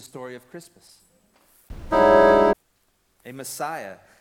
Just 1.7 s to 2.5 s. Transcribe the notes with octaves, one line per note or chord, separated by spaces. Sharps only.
G2 F#3 G#3 D#4 E4 C#5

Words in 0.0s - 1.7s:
story of Christmas.